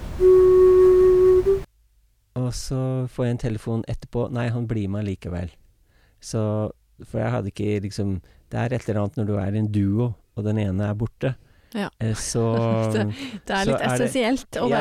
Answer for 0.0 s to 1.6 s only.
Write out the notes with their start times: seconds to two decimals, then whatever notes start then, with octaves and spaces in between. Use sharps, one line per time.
0.20 F#4
1.45 G4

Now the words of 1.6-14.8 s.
og så får jeg en telefon etterpå. Nei, han blir med likevel. Så For jeg hadde ikke liksom Det er et eller annet når du er en duo, og den ene er borte. Ja. Eh, Så Det er litt er det- essensielt å Ja.